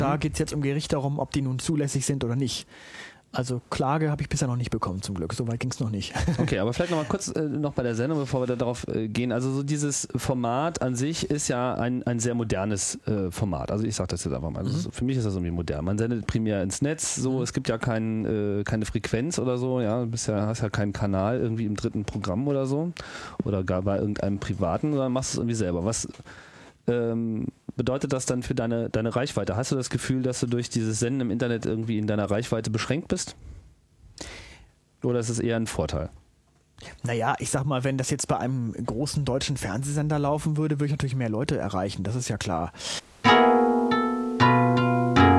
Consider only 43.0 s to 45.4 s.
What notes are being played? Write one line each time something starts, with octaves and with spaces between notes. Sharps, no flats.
A#3 B3 E4 F#4 G#4 A#4
A4
B2 F4 B4
F4
F#2 A#3 G#4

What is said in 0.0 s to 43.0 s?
da geht es jetzt im Gericht darum, ob die nun zulässig sind oder nicht. Also Klage habe ich bisher noch nicht bekommen, zum Glück. Soweit ging es noch nicht. Okay, aber vielleicht nochmal kurz äh, noch bei der Sendung, bevor wir da darauf äh, gehen. Also so dieses Format an sich ist ja ein, ein sehr modernes äh, Format. Also ich sage das jetzt einfach mal. Also mhm. Für mich ist das irgendwie modern. Man sendet primär ins Netz. So, mhm. es gibt ja kein, äh, keine Frequenz oder so. Ja, du bist ja, hast ja keinen Kanal irgendwie im dritten Programm oder so oder gar bei irgendeinem privaten, sondern machst es irgendwie selber. Was ähm, bedeutet das dann für deine, deine Reichweite? Hast du das Gefühl, dass du durch dieses Senden im Internet irgendwie in deiner Reichweite beschränkt bist? Oder ist es eher ein Vorteil? Naja, ich sag mal, wenn das jetzt bei einem großen deutschen Fernsehsender laufen würde, würde ich natürlich mehr Leute erreichen, das ist ja klar.